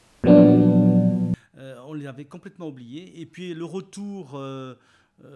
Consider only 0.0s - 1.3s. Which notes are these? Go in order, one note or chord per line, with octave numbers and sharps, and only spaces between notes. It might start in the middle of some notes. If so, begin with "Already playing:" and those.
A#2 F3 F#3 B3 D4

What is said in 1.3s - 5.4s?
Euh, on les avait complètement oubliés. Et puis le retour... Euh,